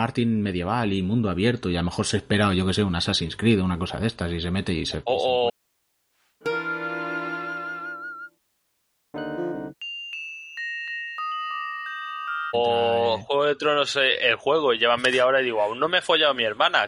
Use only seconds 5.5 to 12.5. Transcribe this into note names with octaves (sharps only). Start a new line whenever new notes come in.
E3 D4 F4 A#4 F6
D#2 D3 D#4 F#6
F3
C2
F7
E7
A#6
A#6
D#6
F#7
D6
G6
F6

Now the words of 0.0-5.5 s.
Martin medieval y mundo abierto y a lo mejor se espera, yo que sé, un Assassin's Creed o una cosa de estas y se mete y se, se O, o